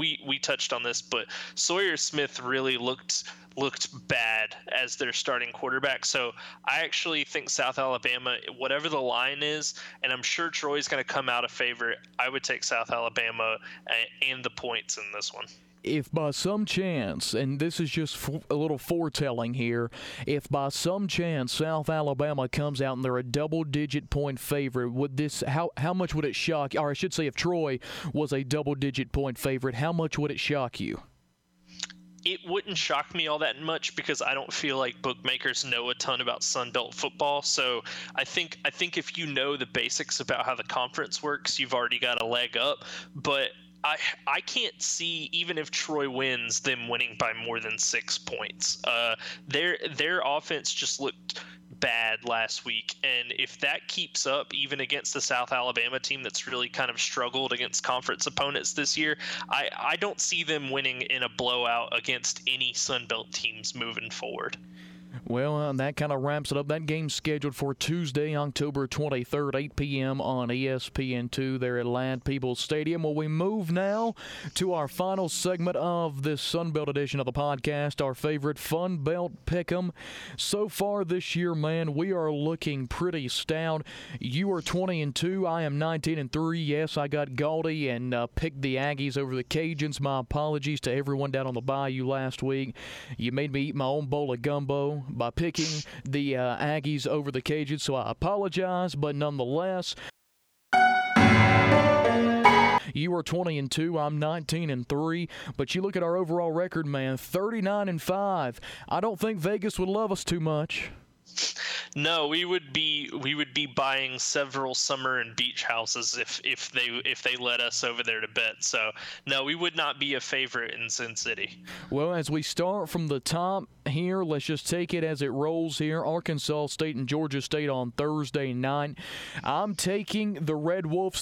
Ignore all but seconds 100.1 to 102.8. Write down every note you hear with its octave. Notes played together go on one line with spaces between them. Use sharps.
F#5 F#6
G#1 F#2 A2
D4
A#3
G1 G#4 A#5 B5 C#7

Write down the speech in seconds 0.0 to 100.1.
we we touched on this, but Sawyer Smith really looked looked bad as their starting quarterback. So I actually think South Alabama, whatever the line is, and I'm sure Troy's going to come out a favorite. I would take South Alabama and the points in this one if by some chance, and this is just a little foretelling here, if by some chance South Alabama comes out and they're a double-digit point favorite, would this how how much would it shock? Or I should say, if Troy was a double-digit point favorite, how much would it shock you? it wouldn't shock me all that much because I don't feel like bookmakers know a ton about Sun Belt football. So I think I think if you know the basics about how the conference works, you've already got a leg up. But I I can't see even if Troy wins them winning by more than six points. Uh, their their offense just looked bad last week, and if that keeps up, even against the South Alabama team that's really kind of struggled against conference opponents this year, I, I don't see them winning in a blowout against any Sun Belt teams moving forward. Well, uh, that kind of wraps it up. That game's scheduled for Tuesday, October 23rd, 8 p.m. on ESPN2 there at Ladd-Peebles Stadium. Well, we move now to our final segment of this Sunbelt edition of the podcast, our favorite Fun Belt Pick'em. So far this year, man, we are looking pretty stout. You are 20 and 2. I am 19 and 3. Yes, I got Galdi and uh, picked the Aggies over the Cajuns. My apologies to everyone down on the bayou last week. You made me eat my own bowl of gumbo by picking the uh, Aggies over the Cajuns. So I apologize, but nonetheless,